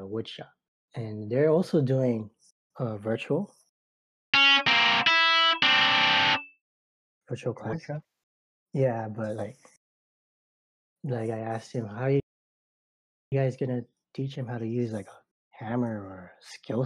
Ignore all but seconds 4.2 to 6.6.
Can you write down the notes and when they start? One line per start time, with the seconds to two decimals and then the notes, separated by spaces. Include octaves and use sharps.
4.34 C#4
4.67 A#3 C4
5.07 E4
5.63 C4 D4